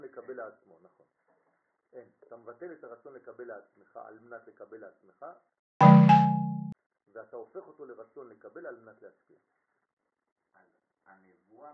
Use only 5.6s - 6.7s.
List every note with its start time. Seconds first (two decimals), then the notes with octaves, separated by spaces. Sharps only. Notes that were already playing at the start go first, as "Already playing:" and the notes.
5.81 D3 F3 G#3 G5
6.09 G#5